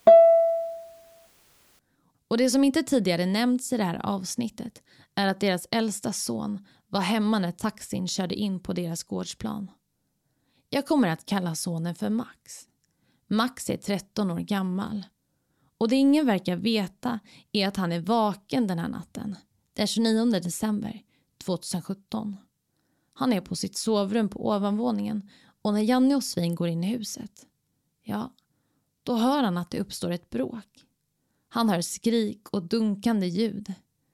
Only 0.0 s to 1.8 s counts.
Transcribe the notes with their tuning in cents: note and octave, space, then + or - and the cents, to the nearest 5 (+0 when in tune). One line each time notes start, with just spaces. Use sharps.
E5 +15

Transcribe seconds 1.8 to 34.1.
Och det som inte tidigare nämnts i det här avsnittet är att deras äldsta son var hemma när taxin körde in på deras gårdsplan. Jag kommer att kalla sonen för Max. Max är 13 år gammal. Och det ingen verkar veta är att han är vaken den här natten. Den 29 december 2017. Han är på sitt sovrum på ovanvåningen och när Janne och Svin går in i huset, ja, då hör han att det uppstår ett bråk. Han hör skrik och dunkande ljud.